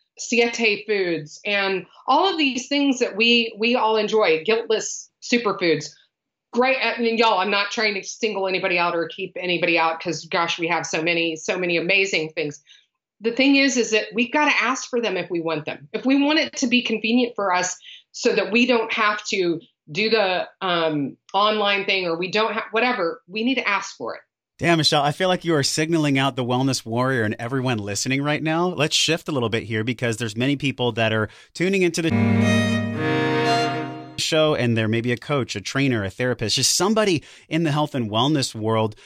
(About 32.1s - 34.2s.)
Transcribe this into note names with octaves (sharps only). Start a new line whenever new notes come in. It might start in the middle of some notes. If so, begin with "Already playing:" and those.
Already playing: G#2 G3 A#3
D#5
C3 D#3 A#3
F5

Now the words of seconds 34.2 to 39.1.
show and there may be a coach, a trainer, a therapist, just somebody in the health and wellness world.